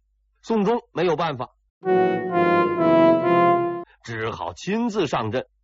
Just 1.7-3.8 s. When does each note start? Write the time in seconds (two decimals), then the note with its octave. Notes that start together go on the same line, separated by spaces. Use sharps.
1.84 A#1 A2 E3 F#3 F#4
2.30 G#1 G2 D#3 F3 F4
2.76 F#1 E2 B2 E3 E4
3.21 C#2 C3 E3 F3 F4